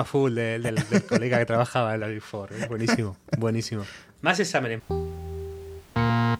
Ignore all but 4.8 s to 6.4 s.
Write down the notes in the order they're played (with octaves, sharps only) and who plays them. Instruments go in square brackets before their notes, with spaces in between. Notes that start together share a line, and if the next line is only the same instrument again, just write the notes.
[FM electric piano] E2 G4
[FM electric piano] D2 C#7 [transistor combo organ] A#2
[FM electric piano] A#3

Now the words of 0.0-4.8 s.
full del, colega que trabajaba en la Big Four. ¿eh? Buenísimo, buenísimo. Más exámenes,